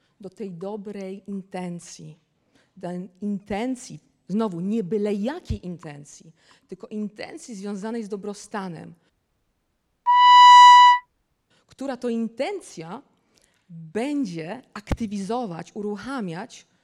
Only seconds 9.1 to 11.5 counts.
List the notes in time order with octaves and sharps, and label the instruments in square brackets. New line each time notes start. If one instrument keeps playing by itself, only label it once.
[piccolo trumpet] B5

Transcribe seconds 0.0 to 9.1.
do tej dobrej intencji. Do intencji, znowu nie byle jakiej intencji, tylko intencji związanej z dobrostanem,